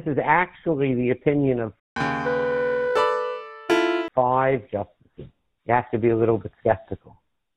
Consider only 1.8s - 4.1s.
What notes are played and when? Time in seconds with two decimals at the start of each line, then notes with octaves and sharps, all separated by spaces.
1.96 D#2 C#3
2.26 B4
2.95 A4 D5 B5
3.70 E4 F4 A4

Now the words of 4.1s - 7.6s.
five justices, you have to be a little bit skeptical.